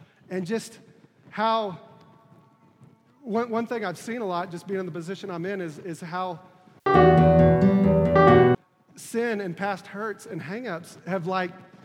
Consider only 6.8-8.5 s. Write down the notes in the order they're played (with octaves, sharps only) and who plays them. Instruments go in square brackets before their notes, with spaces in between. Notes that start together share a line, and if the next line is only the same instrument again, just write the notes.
[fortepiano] G4
[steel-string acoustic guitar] E2 [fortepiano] F#4
[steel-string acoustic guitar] E2
B2
G3
E2
E2
[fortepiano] G4
[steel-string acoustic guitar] B2 [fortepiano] F#4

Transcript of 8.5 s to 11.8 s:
sin and past hurts and hangups have like,